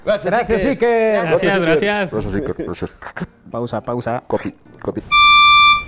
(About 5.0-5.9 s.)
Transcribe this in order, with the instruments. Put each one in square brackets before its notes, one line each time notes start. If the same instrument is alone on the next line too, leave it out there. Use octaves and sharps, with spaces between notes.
[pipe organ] D6